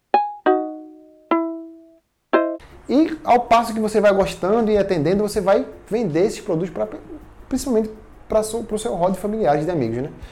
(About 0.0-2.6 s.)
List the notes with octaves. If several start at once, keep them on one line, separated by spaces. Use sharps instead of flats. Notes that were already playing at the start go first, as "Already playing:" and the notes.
G#5
D#4 F#4
E4
E4 C5 D#5